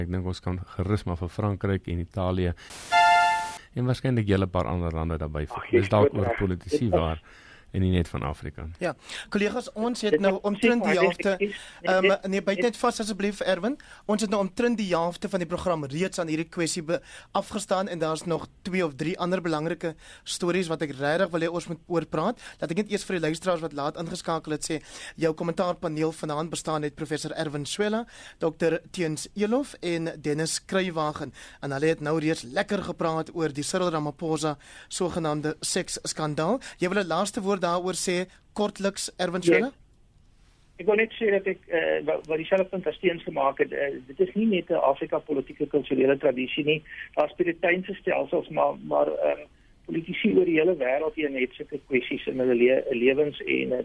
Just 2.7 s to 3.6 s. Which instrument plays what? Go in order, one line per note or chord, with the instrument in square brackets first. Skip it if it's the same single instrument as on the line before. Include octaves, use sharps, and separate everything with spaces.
[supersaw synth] F5 [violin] A5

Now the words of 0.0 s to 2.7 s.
Ek dink ons kan gerus maar vir Frankryk en Italië